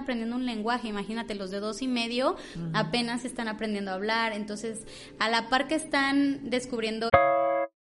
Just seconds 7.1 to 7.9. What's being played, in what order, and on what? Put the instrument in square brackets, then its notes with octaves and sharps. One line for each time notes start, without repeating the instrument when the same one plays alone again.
[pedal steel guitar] E4 C#5 F5 D#6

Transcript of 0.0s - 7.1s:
aprendiendo un lenguaje. Imagínate, los de dos y medio apenas están aprendiendo a hablar. Entonces, a la par que están descubriendo